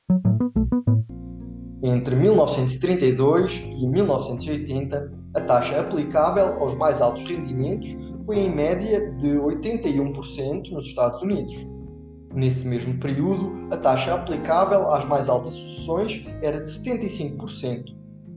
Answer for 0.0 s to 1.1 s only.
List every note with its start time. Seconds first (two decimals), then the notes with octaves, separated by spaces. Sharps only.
0.10 F#3
0.25 A2 F#3
0.40 B3
0.56 B1 A3
0.72 B3
0.87 A2 B3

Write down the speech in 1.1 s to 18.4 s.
Entre 1932 e 1980, a taxa aplicável aos mais altos rendimentos foi em média de 81% nos Estados Unidos, Nesse mesmo período, a taxa aplicável às mais altas sucessões era de 75%.